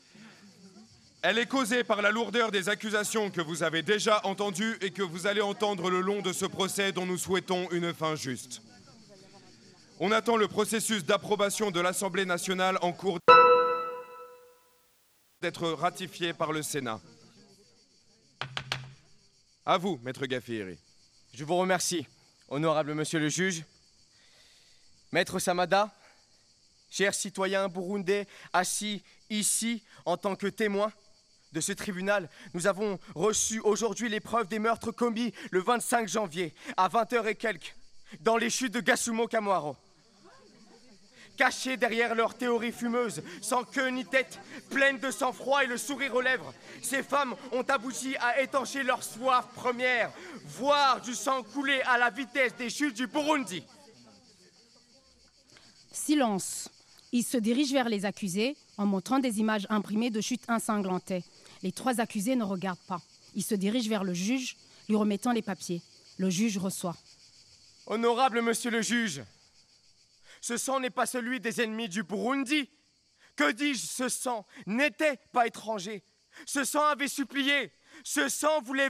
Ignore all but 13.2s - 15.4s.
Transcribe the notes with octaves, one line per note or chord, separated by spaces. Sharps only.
B4 E6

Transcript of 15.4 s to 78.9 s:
d'être ratifié par le Sénat. À vous, maître Gaffiri. Je vous remercie, honorable monsieur le juge. Maître Samada, chers citoyens burundais assis ici en tant que témoins de ce tribunal, nous avons reçu aujourd'hui les preuves des meurtres commis le 25 janvier à 20h et quelques dans les chutes de Gasumo Kamwaro. Cachés derrière leur théorie fumeuse, sans queue ni tête, pleines de sang-froid et le sourire aux lèvres, ces femmes ont abouti à étancher leur soif première, voir du sang couler à la vitesse des chutes du Burundi. Silence. Il se dirige vers les accusés en montrant des images imprimées de chutes ensanglantées. Les trois accusés ne regardent pas. Il se dirige vers le juge, lui remettant les papiers. Le juge reçoit. Honorable monsieur le juge, ce sang n'est pas celui des ennemis du Burundi. Que dis-je, ce sang n'était pas étranger. Ce sang avait supplié. Ce sang voulait